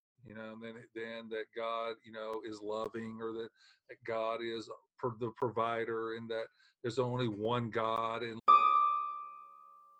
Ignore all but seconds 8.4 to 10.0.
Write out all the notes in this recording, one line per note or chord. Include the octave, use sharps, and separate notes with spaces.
D6 D#6